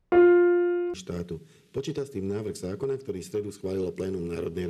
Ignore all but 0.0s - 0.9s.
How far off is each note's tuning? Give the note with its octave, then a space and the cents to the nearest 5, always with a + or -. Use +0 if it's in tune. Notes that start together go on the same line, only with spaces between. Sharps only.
F4 +10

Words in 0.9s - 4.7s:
štátu. Počíta s tým návrh zákona, ktorý v stredu schválilo plénum Národnej